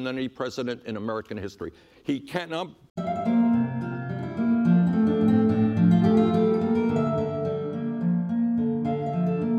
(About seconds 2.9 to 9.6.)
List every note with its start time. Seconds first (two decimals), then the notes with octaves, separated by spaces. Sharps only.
2.97 G3 E5
3.07 F5
3.16 E5
3.25 A#3 C5
3.53 C3
3.81 C3 F4
4.09 G3
4.19 D4
4.23 E4
4.37 A#3
4.65 F3 D4
4.87 C4
4.93 A3
5.07 D4
5.21 A2
5.28 C4
5.49 A2 D4
5.77 F3
5.91 F4
6.04 A3 G4
6.17 F4
6.33 G3 G4
6.54 A4
6.61 A#3
6.75 A#4
6.89 D3
6.96 E5
7.18 D3 E5
7.45 G3
7.73 A#3
8.01 F3
8.29 A#3
8.57 D3
8.85 D3 F5
9.06 E5
9.13 F3
9.26 A4
9.41 A#3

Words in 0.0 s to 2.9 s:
than any president in American history. He can, I'm